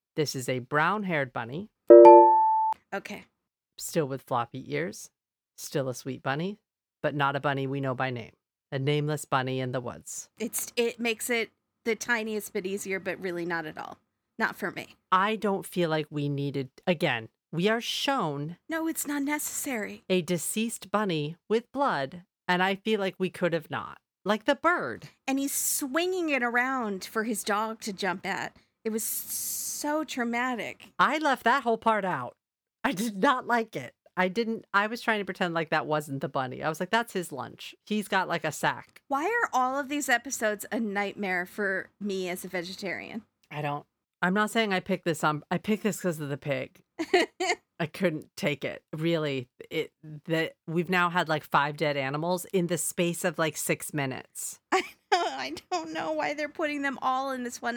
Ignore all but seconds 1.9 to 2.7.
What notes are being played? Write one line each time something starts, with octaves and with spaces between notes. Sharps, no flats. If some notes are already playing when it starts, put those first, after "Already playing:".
Already playing: F4 A#4 D5
A5